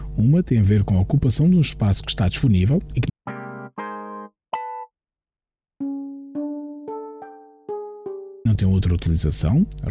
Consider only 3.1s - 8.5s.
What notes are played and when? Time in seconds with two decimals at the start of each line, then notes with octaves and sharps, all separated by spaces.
3.27 C3 G3 G#3 A#3 B3 G4
3.78 G#3 D#4 G#4 A#4 C5
4.53 B4 A5
5.80 C#4
6.35 D4
6.88 A4
7.22 G5
7.69 G#4
8.06 G4